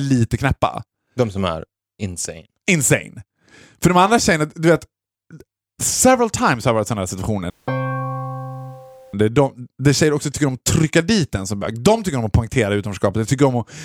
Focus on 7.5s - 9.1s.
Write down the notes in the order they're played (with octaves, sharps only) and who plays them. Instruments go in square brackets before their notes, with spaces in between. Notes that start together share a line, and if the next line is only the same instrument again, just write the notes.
[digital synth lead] C3 [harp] C5 G5 C#6